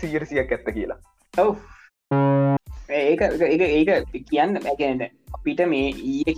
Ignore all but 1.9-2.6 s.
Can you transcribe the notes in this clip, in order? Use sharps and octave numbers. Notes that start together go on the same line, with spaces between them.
C#3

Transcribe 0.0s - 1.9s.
සීරසියක් ඇත්ත කියලා? ඔව.